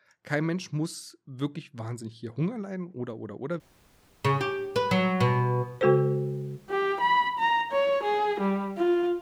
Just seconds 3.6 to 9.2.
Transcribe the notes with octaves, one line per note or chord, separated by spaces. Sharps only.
C#3
G4
B4
F#3
B2
C#3 G#3 F#4 A4 C5
G4
B5
A#5
C#5
G#4
G3
F4